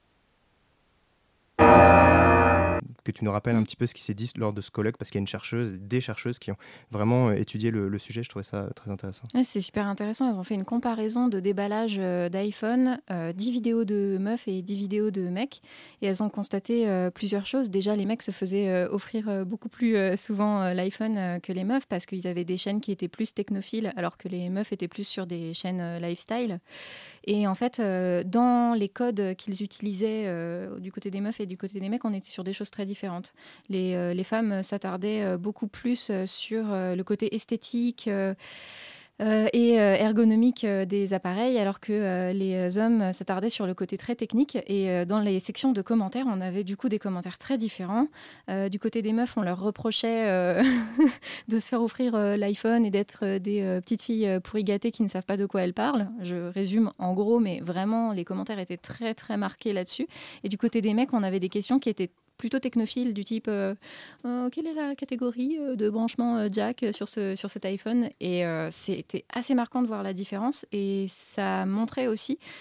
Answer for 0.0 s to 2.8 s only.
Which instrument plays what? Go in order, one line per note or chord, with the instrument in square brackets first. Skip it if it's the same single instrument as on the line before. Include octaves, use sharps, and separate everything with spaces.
[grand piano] B1 F2 [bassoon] A#2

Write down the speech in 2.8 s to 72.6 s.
que tu nous rappelles un Mm. petit peu ce qui s'est dit lors de ce colloque, parce qu'il y a une chercheuse, des chercheuses qui ont vraiment étudié le, le sujet, je trouvais ça très intéressant. Ouais, c'est super intéressant. Elles ont fait une comparaison de déballage d'iPhone, euh, 10 vidéos de meufs et 10 vidéos de mecs. Et elles ont constaté plusieurs choses. Déjà, les mecs se faisaient offrir beaucoup plus souvent l'iPhone que les meufs parce qu'ils avaient des chaînes qui étaient plus technophiles alors que les meufs étaient plus sur des chaînes euh, lifestyle. Et en fait, euh, dans les codes qu'ils utilisaient euh, du côté des meufs et du côté des mecs, on était sur des choses très différentes. Les, les femmes s'attardaient beaucoup plus sur le côté esthétique. Euh, et euh, ergonomique euh, des appareils, alors que les hommes s'attardaient sur le côté très technique. Et dans les sections de commentaires, on avait du coup des commentaires très différents. Du côté des meufs, on leur reprochait de se faire offrir l'iPhone et d'être des petites filles pourri gâtées qui ne savent pas de quoi elles parlent. Je résume en gros, mais vraiment, les commentaires étaient très très marqués là-dessus. Et du côté des mecs, on avait des questions qui étaient plutôt technophiles du type euh, euh, quelle est la catégorie euh, de branchement jack sur, ce, sur cet iPhone? Et c'était assez marquant de voir la différence. Et ça montrait aussi